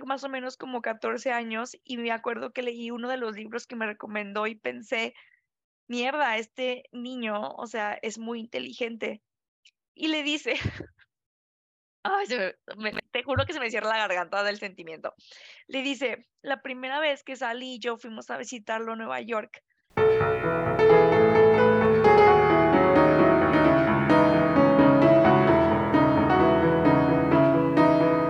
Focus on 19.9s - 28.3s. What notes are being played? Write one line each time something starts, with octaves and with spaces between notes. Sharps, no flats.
B1 A4
B1
E3
B1
A4
E3 G#4
A2 A4
A2 A4
A4
A2 B4
D#2 A4
F#3 G#4
G#4
D#2 F#4
D#2 E4
F#3 C#4
D#2 D#4
F#3 E4
D#2
D#4
C#3 E4
C#2
E3 D#4
E3
C#2 C#4
C#3 D#4
C#3 E4
C#2 F#4
E1 E4
E1
C#3 D#4
E1
F#4
E3 E4
E3
C#3 D#4
E3
C#3 E4
E3
E3 D#4
E3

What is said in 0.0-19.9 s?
más o menos como 14 años y me acuerdo que leí uno de los libros que me recomendó y pensé, mierda, este niño, o sea, es muy inteligente. Y le dice, ay, me- te juro que se me cierra la garganta del sentimiento. Le dice, la primera vez que salí yo fuimos a visitarlo a Nueva York,